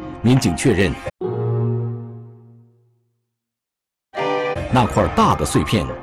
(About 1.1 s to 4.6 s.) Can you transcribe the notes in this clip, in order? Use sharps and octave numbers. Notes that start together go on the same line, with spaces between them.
A#2 F#4 G#4
D3 G4 B4 D5 D#5 F5 A#5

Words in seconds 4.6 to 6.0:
那块大的碎片